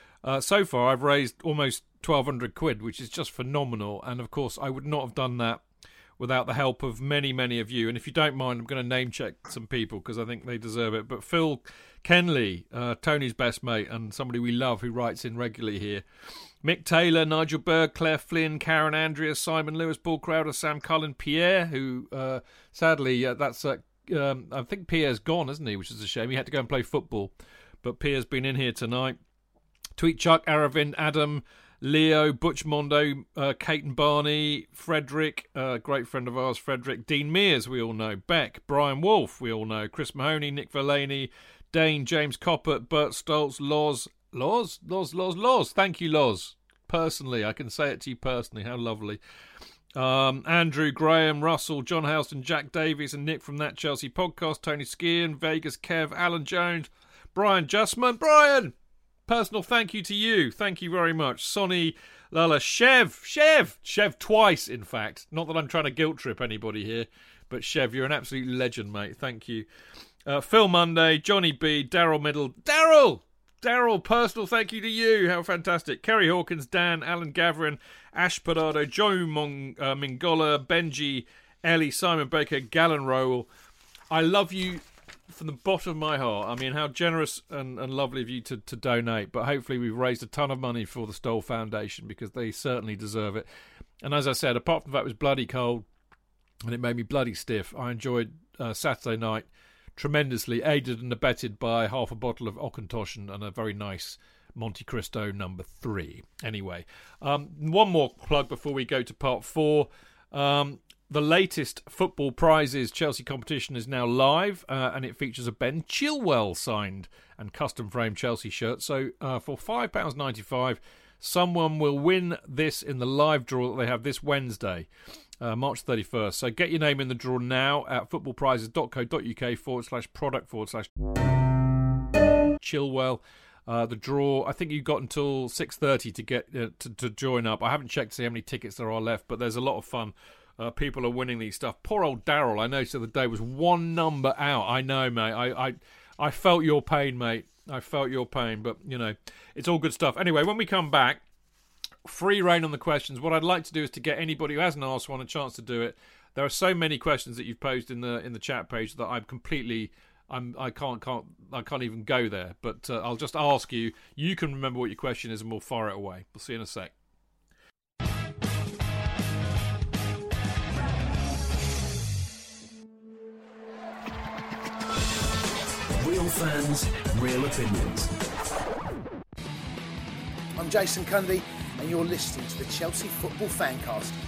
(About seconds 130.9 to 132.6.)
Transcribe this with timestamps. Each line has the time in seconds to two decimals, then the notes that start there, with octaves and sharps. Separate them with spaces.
130.96 G#1
131.16 C3
132.14 D4 D#5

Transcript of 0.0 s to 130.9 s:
uh, so far, I've raised almost twelve hundred quid, which is just phenomenal. And of course, I would not have done that without the help of many, many of you. And if you don't mind, I'm going to name check some people because I think they deserve it. But Phil Kenley, uh, Tony's best mate, and somebody we love who writes in regularly here. Mick Taylor, Nigel Berg, Claire Flynn, Karen Andreas, Simon Lewis, Paul Crowder, Sam Cullen, Pierre, who uh, sadly, uh, that's uh, um, I think Pierre's gone, isn't he? Which is a shame. He had to go and play football. But Pierre's been in here tonight. Tweet Chuck, Aravin, Adam, Leo, Butch Mondo, uh, Kate and Barney, Frederick, uh, great friend of ours, Frederick, Dean Mears, we all know, Beck, Brian Wolf, we all know, Chris Mahoney, Nick Verlaney, Dane, James Coppert, Bert Stoltz, Laws, Laws, Laws, Laws, Loz. Thank you, Laws. Personally, I can say it to you personally. How lovely. Um, Andrew, Graham, Russell, John Houston, Jack Davies, and Nick from That Chelsea Podcast, Tony Skian, Vegas, Kev, Alan Jones, Brian Justman. Brian! Personal thank you to you. Thank you very much. Sonny, Lala, Chev, Chev, Chev twice, in fact. Not that I'm trying to guilt trip anybody here, but Chev, you're an absolute legend, mate. Thank you. Uh, Phil Monday, Johnny B, Daryl Middle, Daryl, Daryl, personal thank you to you. How fantastic. Kerry Hawkins, Dan, Alan Gavrin, Ash Podado, Joe Mong, uh, Mingola, Benji, Ellie, Simon Baker, Gallon Rowell. I love you from the bottom of my heart. I mean, how generous and, and lovely of you to, to donate. But hopefully, we've raised a ton of money for the Stoll Foundation because they certainly deserve it. And as I said, apart from that, it was bloody cold and it made me bloody stiff, I enjoyed uh, Saturday night tremendously, aided and abetted by half a bottle of Auchentoshan and a very nice Monte Cristo number three. Anyway, um, one more plug before we go to part four. Um, the latest football prizes Chelsea competition is now live, uh, and it features a Ben Chilwell signed and custom framed Chelsea shirt. So uh, for five pounds ninety five, someone will win this in the live draw that they have this Wednesday. Uh, March 31st. So get your name in the draw now at footballprizes.co.uk forward slash product forward slash